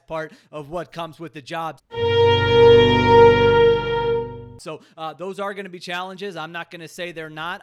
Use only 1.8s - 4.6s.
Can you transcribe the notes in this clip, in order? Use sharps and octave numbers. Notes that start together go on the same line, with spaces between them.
G1 B2 A#4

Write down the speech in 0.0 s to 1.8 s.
part of what comes with the job.